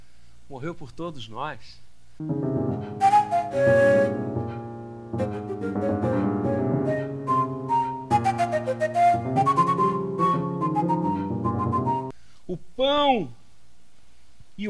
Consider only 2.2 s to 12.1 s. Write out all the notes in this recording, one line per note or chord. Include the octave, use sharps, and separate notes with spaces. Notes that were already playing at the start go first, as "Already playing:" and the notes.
Already playing: D#3
C#3
C3
A#2
G#2
G5
G#5
F5
C3 C#5
A#2
G2
G#2
C3
A#2
A#2
G#2 C5
G#4
G4
G2 A#4
G#2
C#5
G#2
A#2 C5
G2
G#2
A#2 C#5
C3
C#3
D#5
C3 C6
A#5
A#2 G#5
G5
F5
D#5
C5
D#5
F5
A#2
C3
C#3 G5
C#6
F3 C6
C#6
G3 C6
F3 C#6
C#3
D#3 C6
G#5
F3
A#5
G2 A#5
G2
A#2
A#2 C6
G#2
C6
A#2
C6
C3
A#5